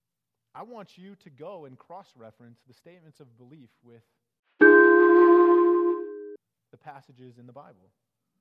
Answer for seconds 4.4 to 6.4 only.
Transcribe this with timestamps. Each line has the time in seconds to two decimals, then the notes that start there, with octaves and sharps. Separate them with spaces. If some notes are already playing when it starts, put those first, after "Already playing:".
4.61 D#4 F4 G#4 G6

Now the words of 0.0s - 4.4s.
I want you to go and cross reference the statements of belief with